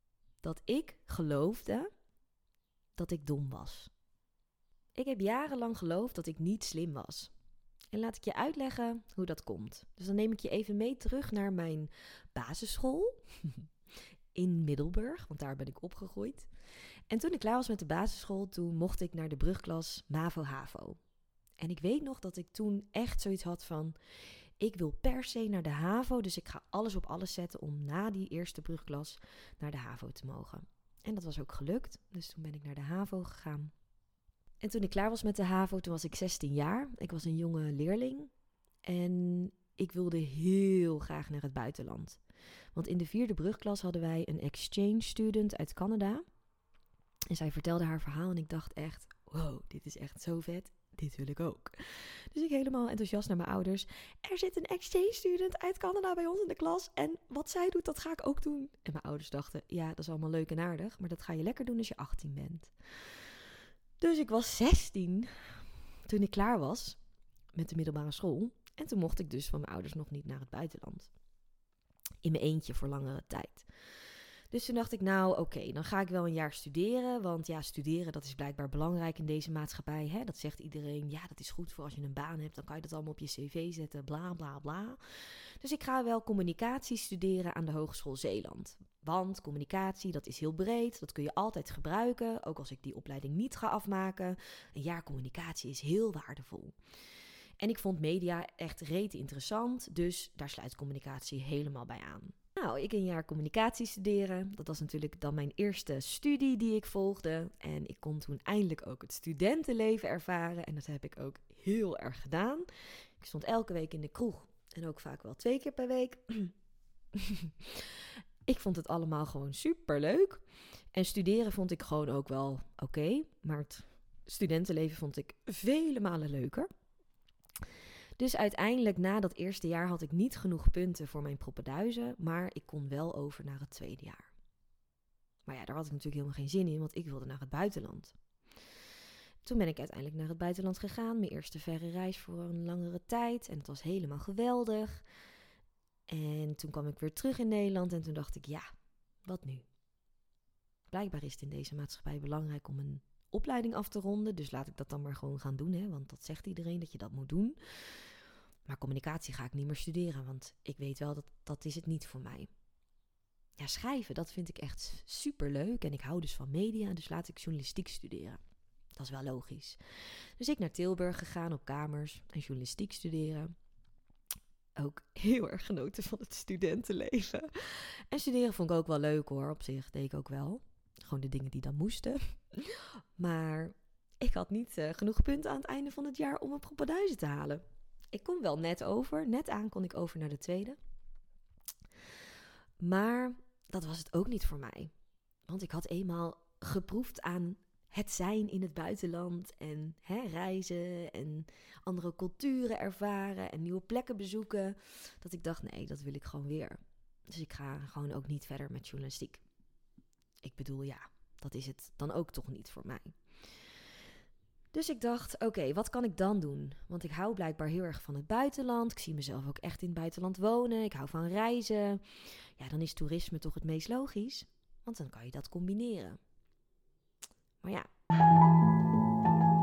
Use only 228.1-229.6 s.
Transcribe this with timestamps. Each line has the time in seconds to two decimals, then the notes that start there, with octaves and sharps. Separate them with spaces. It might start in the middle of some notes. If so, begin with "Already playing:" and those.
Already playing: E3 A5
228.20 G#5
228.31 E3
228.36 A5
228.41 B5
228.62 A2
228.93 A2
229.25 E3 A5
229.41 G#5